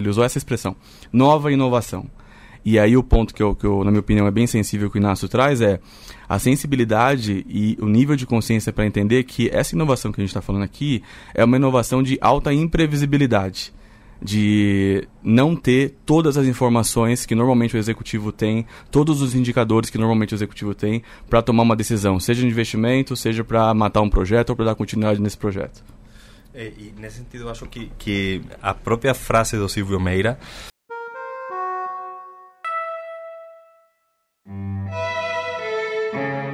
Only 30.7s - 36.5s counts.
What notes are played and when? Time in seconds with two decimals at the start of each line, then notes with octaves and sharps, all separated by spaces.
30.90 A#4
31.14 C5
31.50 F#4
32.64 E5
34.47 G2
34.89 B4 E5
35.62 A4
36.13 C#3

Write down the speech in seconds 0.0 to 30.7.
Ele usou essa expressão, nova inovação. E aí o ponto que eu, que eu, na minha opinião, é bem sensível que o Inácio traz é a sensibilidade e o nível de consciência para entender que essa inovação que a gente está falando aqui é uma inovação de alta imprevisibilidade. De não ter todas as informações que normalmente o executivo tem, todos os indicadores que normalmente o executivo tem para tomar uma decisão, seja de investimento, seja para matar um projeto ou para dar continuidade nesse projeto. É, e nesse sentido, eu acho que, que a própria frase do Silvio Meira